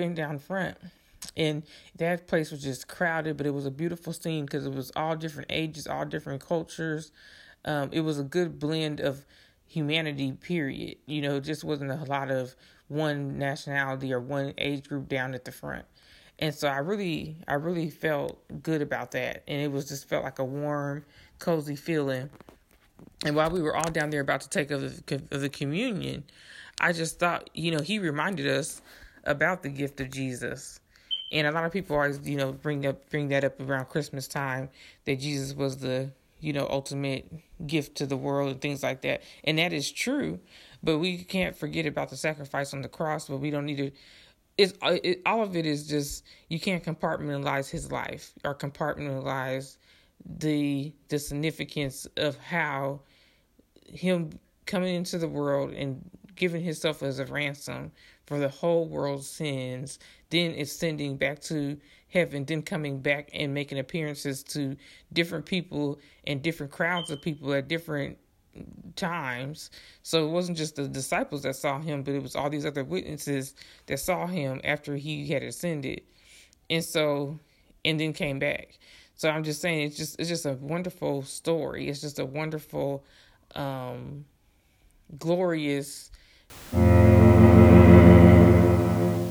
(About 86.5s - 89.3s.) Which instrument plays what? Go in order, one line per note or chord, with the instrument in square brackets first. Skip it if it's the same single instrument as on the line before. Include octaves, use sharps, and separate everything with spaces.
[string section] F2 A2